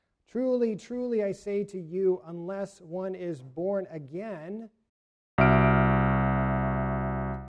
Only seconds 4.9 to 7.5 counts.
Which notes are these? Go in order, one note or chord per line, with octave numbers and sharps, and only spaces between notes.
C2 F#4 E5 F6 D7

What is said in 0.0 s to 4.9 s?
Truly, truly, I say to you, unless one is born again,